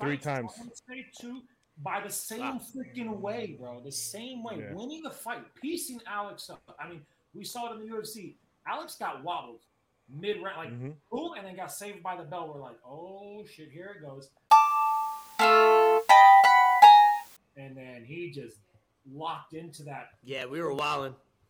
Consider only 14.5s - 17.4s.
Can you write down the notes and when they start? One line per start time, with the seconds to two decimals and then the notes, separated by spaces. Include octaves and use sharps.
14.51 A5 D6
15.39 A3 F4 A4
16.09 D#5 G5 A5 B5
16.44 F#5 B5
16.82 G#5 A#5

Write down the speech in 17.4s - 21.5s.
And then he just locked into that Yeah, we were wilding.